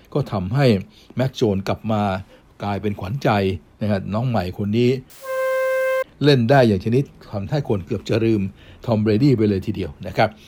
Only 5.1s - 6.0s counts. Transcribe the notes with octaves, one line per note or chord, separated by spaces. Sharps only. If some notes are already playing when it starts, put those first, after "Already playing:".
C5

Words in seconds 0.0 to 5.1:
ก็ทำให้แม็กโจนกลับมากลายเป็นขวัญใจนะครับน้องใหม่คนนี้